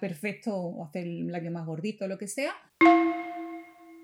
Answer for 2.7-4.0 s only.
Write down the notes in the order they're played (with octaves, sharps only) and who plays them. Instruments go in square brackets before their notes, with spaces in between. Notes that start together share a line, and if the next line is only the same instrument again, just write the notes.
[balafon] E4 F5